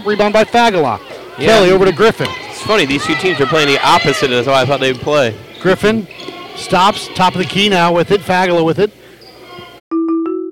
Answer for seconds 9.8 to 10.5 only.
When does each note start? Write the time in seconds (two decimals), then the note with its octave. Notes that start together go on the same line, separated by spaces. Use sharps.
9.91 E4
10.08 E4
10.26 F#4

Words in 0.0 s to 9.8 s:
Rebound by Fagala. Yeah. Kelly over to Griffin. It's funny; these two teams are playing the opposite of how I thought they would play. Griffin stops, top of the key now with it. Fagala with it.